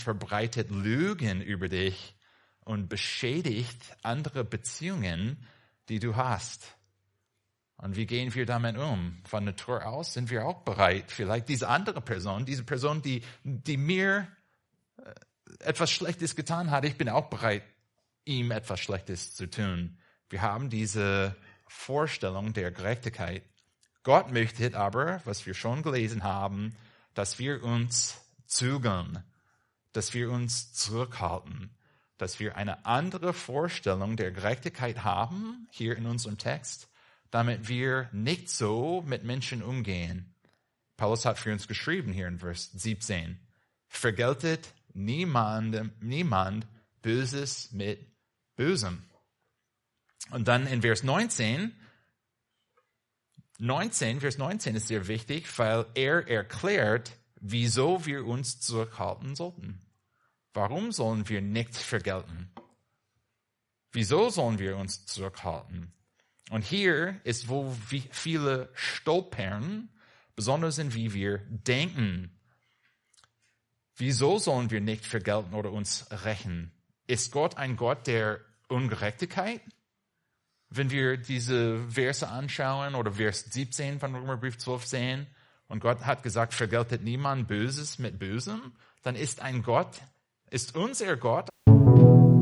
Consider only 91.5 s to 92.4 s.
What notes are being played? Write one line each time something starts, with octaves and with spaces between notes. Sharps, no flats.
A2 C#3
B2
E3 B3
B2